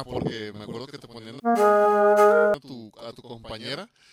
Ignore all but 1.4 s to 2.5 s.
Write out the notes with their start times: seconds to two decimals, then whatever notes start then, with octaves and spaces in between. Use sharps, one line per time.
1.44 A#3
1.56 G#3 G#4
1.87 G#3
2.17 G#4
2.31 A#4